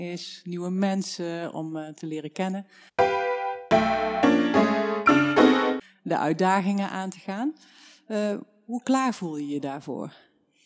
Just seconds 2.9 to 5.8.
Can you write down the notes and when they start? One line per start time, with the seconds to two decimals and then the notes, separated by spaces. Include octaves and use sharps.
2.99 G4 B4 F5 G5
3.71 B1 A3 E5 G5
4.23 F3 A#3 C#4 D4
4.54 G#3 A3 C#4 G#4
5.06 C#3 D4 F6 D7
5.36 B3 C4 D#4 F#4 G#4 A4